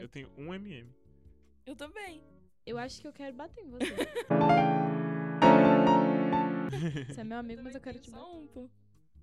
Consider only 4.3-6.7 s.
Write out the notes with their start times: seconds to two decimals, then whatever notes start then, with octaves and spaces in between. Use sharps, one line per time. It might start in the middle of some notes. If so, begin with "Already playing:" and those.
Already playing: C#3 E3 A3 D4
4.41 A5
4.49 F5
4.57 G5
5.42 D3 F3 A3 C#4 A#5
5.65 A5
5.87 A#5
6.33 A5